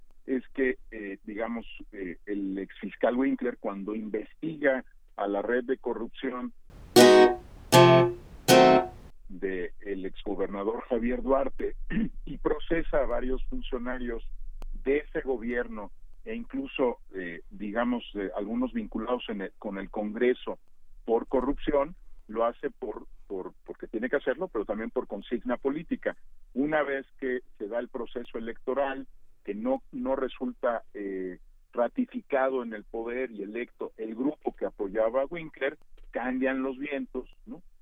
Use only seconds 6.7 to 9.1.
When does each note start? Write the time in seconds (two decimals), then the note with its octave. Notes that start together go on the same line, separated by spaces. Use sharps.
6.96 G#3 B3 D#4 F#4
7.72 C3 F3 A3
8.48 D#3 F#3 A3 C4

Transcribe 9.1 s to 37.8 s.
del el exgobernador Javier Duarte y procesa a varios funcionarios de ese gobierno e incluso, eh, digamos, algunos vinculados con el Congreso por corrupción, lo hace por, por porque tiene que hacerlo, pero también por consigna política. Una vez que se da el proceso electoral, que no, no resulta eh, ratificado en el poder y electo el grupo que apoyaba a Winkler, cambian los vientos, ¿no?